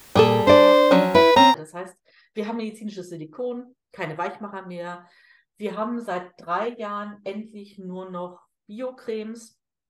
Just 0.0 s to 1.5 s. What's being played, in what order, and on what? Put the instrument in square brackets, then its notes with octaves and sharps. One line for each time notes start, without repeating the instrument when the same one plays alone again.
[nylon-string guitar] A#2 [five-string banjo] G3 G#4 A4
[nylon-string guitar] D4 D5 [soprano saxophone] C5
[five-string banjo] F3 F#3 C#4
[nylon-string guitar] E4 [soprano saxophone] B4
[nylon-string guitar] C4 [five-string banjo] C#4 [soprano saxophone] A#5